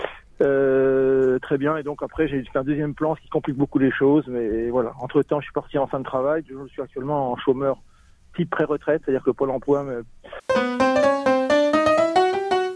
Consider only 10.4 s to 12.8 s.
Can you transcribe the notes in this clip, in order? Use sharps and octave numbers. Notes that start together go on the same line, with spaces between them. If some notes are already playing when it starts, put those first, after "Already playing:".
C5
B3 B4
C4 C5
D5
C#4 C#5
C4 C5
D4 D5
D#4 D#5
D#5
E4 E5
F#4 F#5
G4 G5
F#4 F#5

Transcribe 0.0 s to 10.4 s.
euh, très bien. Et donc après, j'ai fait un deuxième plan, ce qui complique beaucoup les choses. Mais voilà, entre temps, je suis parti en fin de travail. Je suis actuellement en chômeur type pré-retraite, c'est-à-dire que Pôle Emploi me,